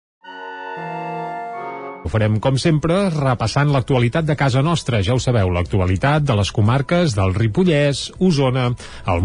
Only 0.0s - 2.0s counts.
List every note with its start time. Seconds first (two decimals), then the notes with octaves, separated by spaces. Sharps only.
0.24 F#2 F#3 A5 A#5 F#6
0.77 E3 A#3 F5
1.53 C#3 F3 F#3 C#6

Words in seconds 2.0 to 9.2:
ho farem, com sempre, repassant l'actualitat de casa nostra. Ja ho sabeu, l'actualitat de les comarques del Ripollès, Osona, el